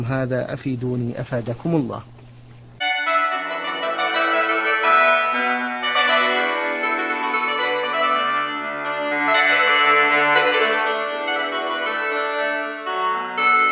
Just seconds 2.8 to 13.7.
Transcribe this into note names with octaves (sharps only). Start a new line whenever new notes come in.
D4 D5 F#5
D4 B4 E5
F#2 D5 F#5
B4 E5
E3
D5 F#5
A2 B4 E5
D5 F#5
A2
B4 E5
A2 B4 E5
A4 D5
A3
A4 D5
B2 B4 E5
B3
B2
B2
B3 D5 F#5
D5 F#5
D4 B4 E5
F#4 B4
E2
D4
E4 A4
F#4
B3 A4
F#4
D3 A4
D5
D3 F#4 B4
B3 D5
E5
A4 D5
D2
D4
D2
D4
D3
E5
D3 D5 F#5
B4 E5
A3
A4 D5
D3
D3
D3 F#4 B4
A4 D5
A3
D4
E2
F#5
E3 B4 E5
F#4 B4
D4
F#4 B4
A3 A4
D4
A3
A3
F#3 F#4
B2
D4 A4